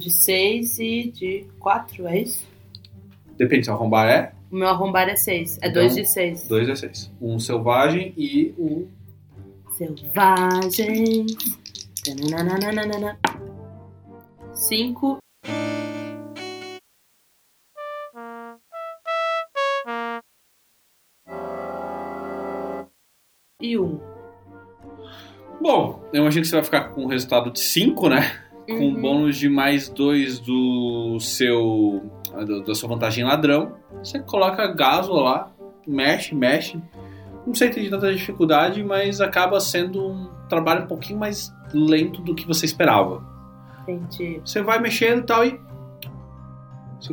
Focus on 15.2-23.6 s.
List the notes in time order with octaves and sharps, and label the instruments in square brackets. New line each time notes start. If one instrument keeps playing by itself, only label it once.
[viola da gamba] A2 D4 D#4
F#4
[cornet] D5
A#3
E5
E5
C#5
A#3
[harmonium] E2 F3 G3 C#4 E5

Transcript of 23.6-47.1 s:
e 1. Um. Bom, eu imagino que você vai ficar com o resultado de 5, né? Com um Uhum. bônus de mais 2 do seu. da sua vantagem ladrão. Você coloca gaso lá, mexe, mexe. Não sei se tem tanta dificuldade, mas acaba sendo um trabalho um pouquinho mais lento do que você esperava. Entendi. Você vai mexendo e tal e. Você